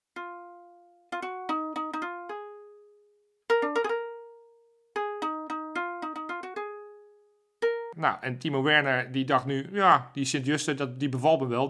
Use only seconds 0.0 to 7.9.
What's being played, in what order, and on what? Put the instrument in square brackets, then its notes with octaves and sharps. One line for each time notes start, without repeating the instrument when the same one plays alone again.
[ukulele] F4
F4
F#4
D#4
D#4
D#4
F4
G#4
A#4
D4
A#4
G#4
A#4
G#4
D#4
D#4
F4
D#4
D#4
F4
F#4
G#4
A#4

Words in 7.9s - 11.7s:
Nou, en Timo Werner die dacht nu, ja, die Sint-Juste, die bevalt me wel.